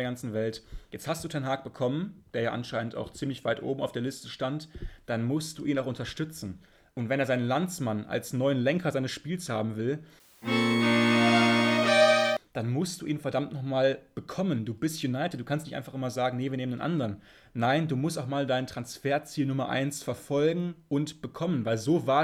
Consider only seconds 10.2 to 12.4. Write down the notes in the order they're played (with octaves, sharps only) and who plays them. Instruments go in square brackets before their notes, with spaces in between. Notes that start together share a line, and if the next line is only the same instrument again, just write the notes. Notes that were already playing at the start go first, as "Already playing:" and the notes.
[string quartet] A#2 C#6 [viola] C4 A4
[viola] D4 D#4
[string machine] F5
D#5
[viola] D5 G5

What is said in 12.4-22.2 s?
dann musst du ihn verdammt nochmal bekommen. Du bist United, du kannst nicht einfach immer sagen, nee, wir nehmen einen anderen. Nein, du musst auch mal dein Transferziel Nummer 1 verfolgen und bekommen, weil so war